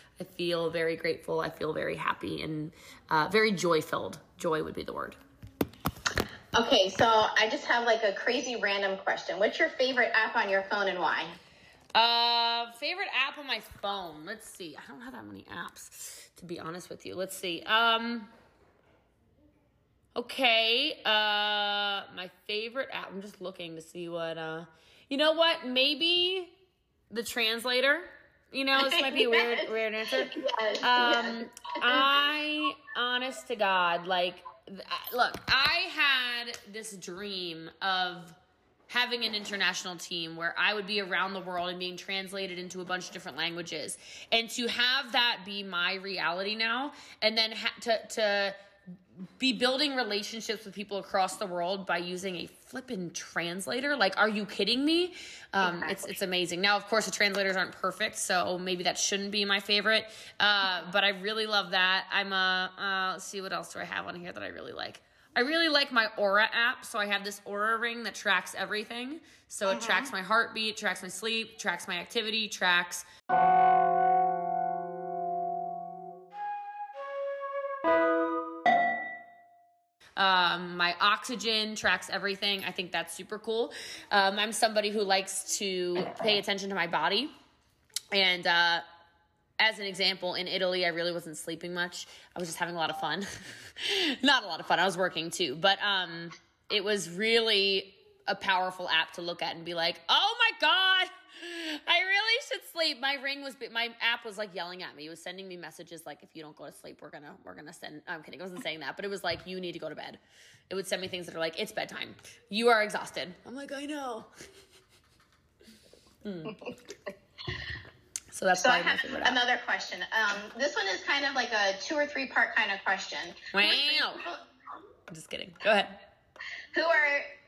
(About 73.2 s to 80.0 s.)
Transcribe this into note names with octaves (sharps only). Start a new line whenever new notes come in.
F3 F4 F#4
G#5
C#5
E4 B4 D#6
F5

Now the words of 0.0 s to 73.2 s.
I feel very grateful. I feel very happy and uh, very joy filled. Joy would be the word. Okay, so I just have like a crazy random question. What's your favorite app on your phone and why? Uh, favorite app on my phone. Let's see. I don't have that many apps, to be honest with you. Let's see. Um, okay. Uh, my favorite app. I'm just looking to see what. Uh, you know what? Maybe the translator. You know, this might be a weird, weird answer. Yes, um, yes. I, honest to God, like, look, I had this dream of having an international team where I would be around the world and being translated into a bunch of different languages. And to have that be my reality now, and then ha- to, to be building relationships with people across the world by using a flippin' translator. Like, are you kidding me? Um, exactly. It's it's amazing. Now, of course, the translators aren't perfect, so maybe that shouldn't be my favorite. Uh, but I really love that. I'm a uh, let's see what else do I have on here that I really like. I really like my Oura app. So I have this Oura ring that tracks everything. So uh-huh. it tracks my heartbeat, tracks my sleep, tracks my activity, tracks